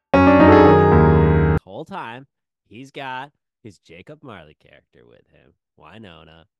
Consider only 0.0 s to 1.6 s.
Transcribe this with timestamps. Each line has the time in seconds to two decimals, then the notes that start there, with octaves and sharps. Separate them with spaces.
0.14 F#2 C#4
0.27 D4
0.39 F#2 D#4
0.48 A4
0.52 G#4
0.65 D#3
0.91 D#2